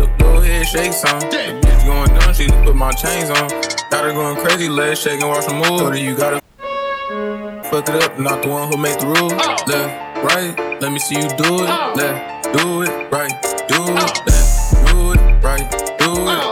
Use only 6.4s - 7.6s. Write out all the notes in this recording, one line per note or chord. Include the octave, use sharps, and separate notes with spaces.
C#5
G#3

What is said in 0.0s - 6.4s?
up. Go ahead, shake some. The bitch going down, she just put my chains on. Got her going crazy, legs shaking, watch her move. Told her you gotta